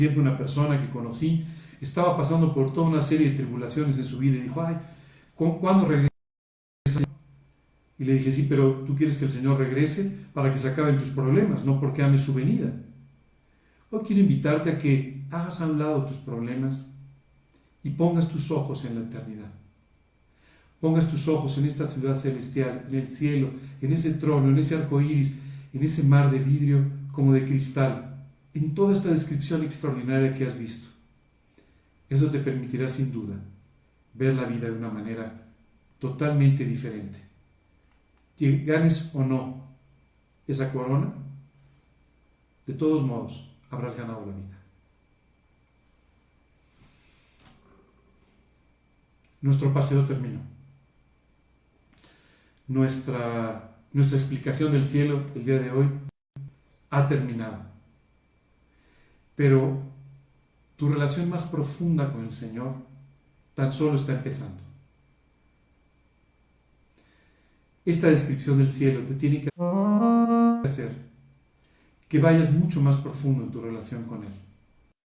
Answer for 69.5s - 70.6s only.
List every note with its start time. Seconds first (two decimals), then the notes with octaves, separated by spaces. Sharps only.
69.59 F3
69.72 G3
69.86 G#3
70.00 A#3
70.26 A#3